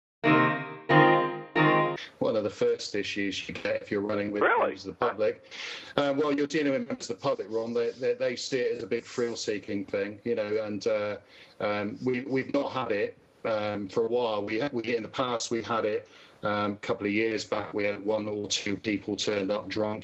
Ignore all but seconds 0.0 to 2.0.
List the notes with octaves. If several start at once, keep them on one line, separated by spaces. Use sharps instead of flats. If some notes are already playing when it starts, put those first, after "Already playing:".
C3 D#3 A#3
D#3 G#3 C4 F4 A#4
D#3 G#3 C4 F4 A#4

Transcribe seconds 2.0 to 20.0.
one of the first issues you get if you're running with really? members of the public. Uh, well, you're dealing with members of the public, Ron. They, they, they see it as a big thrill-seeking thing, you know, and uh, um, we, we've not had it um, for a while. We, we in the past we had it um, a couple of years back, we had one or two people turned up drunk